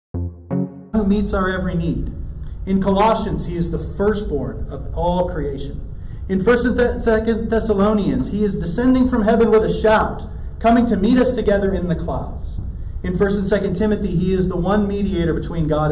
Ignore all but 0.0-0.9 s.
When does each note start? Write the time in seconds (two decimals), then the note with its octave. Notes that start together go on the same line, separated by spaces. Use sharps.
0.14 F2
0.51 C#3 F#3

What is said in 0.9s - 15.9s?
who meets our every need. In Colossians, he is the firstborn of all creation. In 1st and 2nd Thessalonians, he is descending from heaven with a shout, coming to meet us together in the clouds. In 1st and 2nd Timothy, he is the one mediator between God